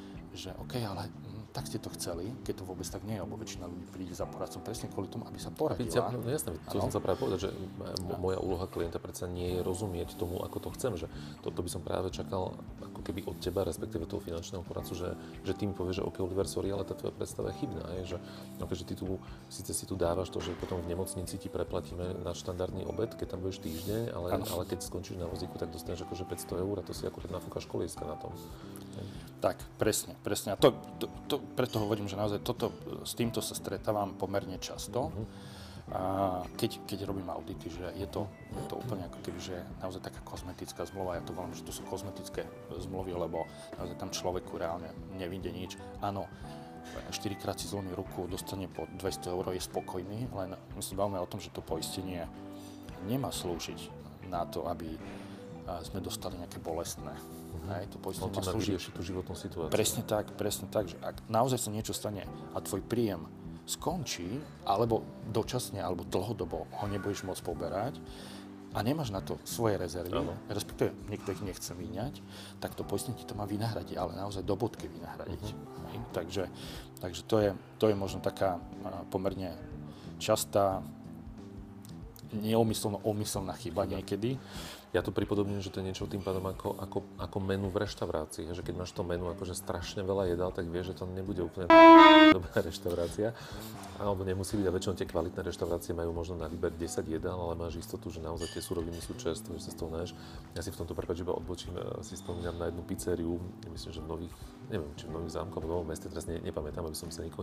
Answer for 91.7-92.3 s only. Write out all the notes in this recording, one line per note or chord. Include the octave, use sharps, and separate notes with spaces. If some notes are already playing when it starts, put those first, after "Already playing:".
Already playing: E4
D#4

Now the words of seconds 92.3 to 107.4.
dobrá reštaurácia. Alebo nemusí byť, a väčšinou tie kvalitné reštaurácie majú možno na výber 10 jedál, ale máš istotu, že naozaj tie suroviny sú čerstvé, že sa z toho náš. Ja si v tomto prepáč iba odbočím, e, si spomínam na jednu pizzeriu, myslím, že v nových, neviem, či v nových zámkoch, v novom meste, teraz ne, nepamätám, aby som sa nikoho